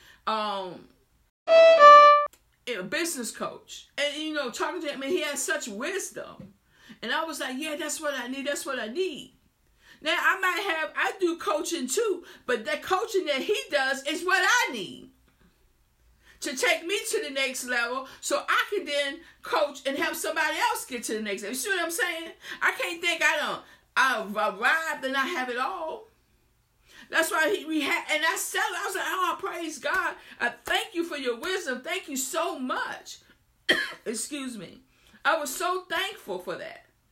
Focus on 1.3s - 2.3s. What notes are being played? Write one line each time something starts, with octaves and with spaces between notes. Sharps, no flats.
E5
D5